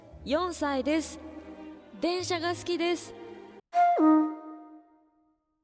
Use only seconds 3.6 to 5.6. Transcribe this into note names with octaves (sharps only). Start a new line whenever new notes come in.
F5
D#4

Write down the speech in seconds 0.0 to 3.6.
4歳です。電車が好きです。